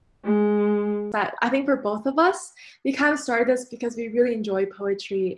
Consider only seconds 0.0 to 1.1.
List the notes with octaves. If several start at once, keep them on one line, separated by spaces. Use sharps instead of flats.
G#3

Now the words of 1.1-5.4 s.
that I think for both of us, we kind of started this because we really enjoy poetry.